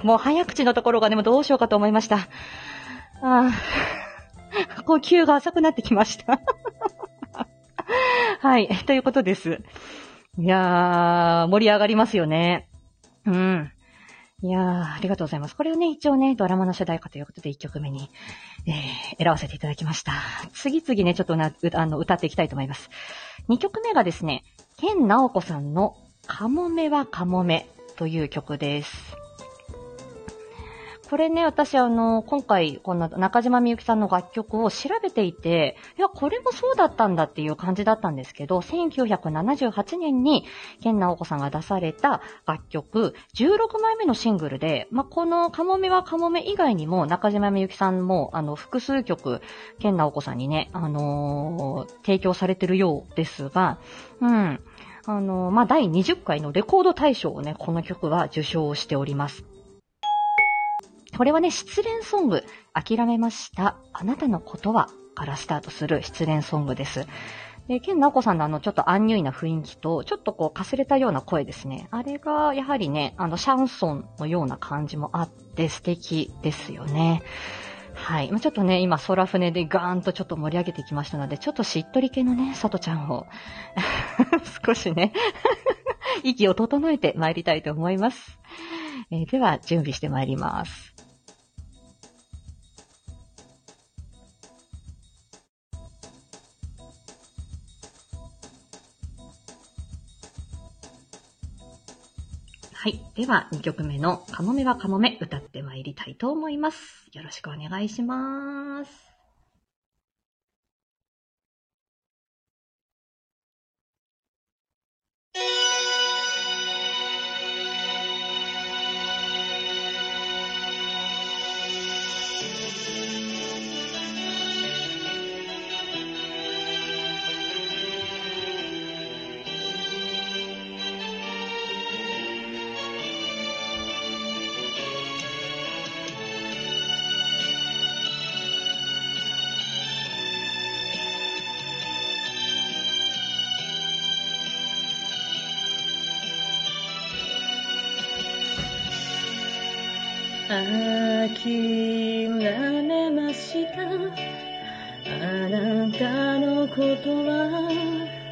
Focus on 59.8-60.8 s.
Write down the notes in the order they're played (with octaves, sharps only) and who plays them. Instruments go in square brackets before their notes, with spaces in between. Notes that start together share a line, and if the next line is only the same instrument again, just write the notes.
[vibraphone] G#5
[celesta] C#7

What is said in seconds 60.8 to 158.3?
これはね、失恋ソング、諦めました。あなたのことは、からスタートする失恋ソングです。で、ケンナオコさんのあの、ちょっとアンニュイな雰囲気と、ちょっとこう、かすれたような声ですね。あれが、やはりね、あの、シャンソンのような感じもあって、素敵ですよね。はい。まあちょっとね、今、空船でガーンとちょっと盛り上げてきましたので、ちょっとしっとり系のね、さとちゃんを、少しね、息を整えて参りたいと思います。えーでは、準備して参ります。はい。では、2曲目のカモメはカモメ歌ってまいりたいと思います。よろしくお願いします。は